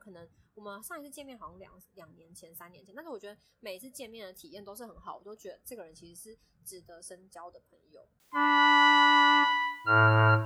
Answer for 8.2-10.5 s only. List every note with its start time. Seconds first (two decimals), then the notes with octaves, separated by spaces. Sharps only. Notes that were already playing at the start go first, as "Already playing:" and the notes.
8.34 D4 B5
9.86 A2 F6